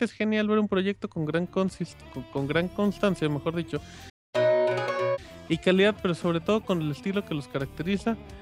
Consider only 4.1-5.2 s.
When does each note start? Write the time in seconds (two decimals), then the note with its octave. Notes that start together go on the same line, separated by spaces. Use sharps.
4.35 B2 F#3 D#4
4.67 B2 F#3
4.77 G#4
4.88 C#5
4.99 B2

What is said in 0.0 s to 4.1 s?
Es genial ver un proyecto con gran, consist- con, con gran constancia, mejor dicho,